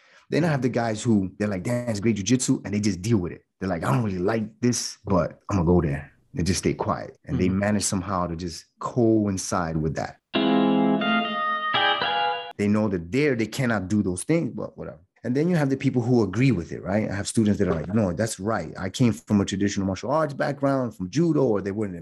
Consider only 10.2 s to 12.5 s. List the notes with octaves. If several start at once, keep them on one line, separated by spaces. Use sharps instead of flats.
E3 G#3 C4 E4 F4
A3 D#5 F5
D#5
E4 G#4 D5 G5
B4 F5 G#5